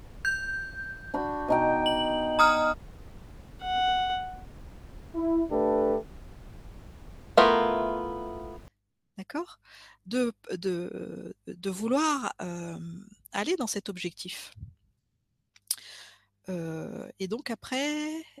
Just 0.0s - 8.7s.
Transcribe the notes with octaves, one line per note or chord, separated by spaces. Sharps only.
G6
D4 F#4 B5
B2 D#4 G5
F#7
A#5 D#6 F6
F#5
E4
A3 D4 G4 A4 B4
A3 B3 E4 F4 A#4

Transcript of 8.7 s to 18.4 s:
D'accord? De, de, vouloir euh, aller dans cet objectif. Euh, et donc après,